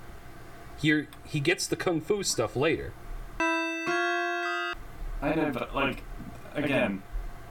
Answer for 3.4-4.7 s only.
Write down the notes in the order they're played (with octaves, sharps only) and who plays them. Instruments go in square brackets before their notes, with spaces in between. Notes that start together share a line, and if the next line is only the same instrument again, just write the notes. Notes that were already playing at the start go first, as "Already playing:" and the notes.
Already playing: [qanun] E4 [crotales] G6 B6 E7
[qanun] F4 [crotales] C#6 F6 G#6
[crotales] D#6 G6 B6